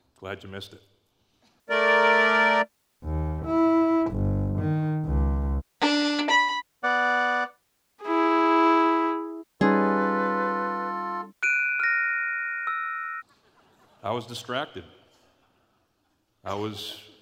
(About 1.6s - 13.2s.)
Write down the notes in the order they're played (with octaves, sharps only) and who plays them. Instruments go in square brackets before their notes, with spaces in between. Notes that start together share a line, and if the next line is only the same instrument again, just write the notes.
[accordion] A3 A#4 D5
[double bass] D#2
E4
G1
D#3
C#2
[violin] D4
B5
[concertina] B3 D5 F#5
[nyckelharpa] E4 G#4
[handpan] G3 C#4 D#4 [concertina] F4 A4 [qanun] G#4 [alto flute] B4
[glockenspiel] F#6 D7 D#7
F6 A#6
E6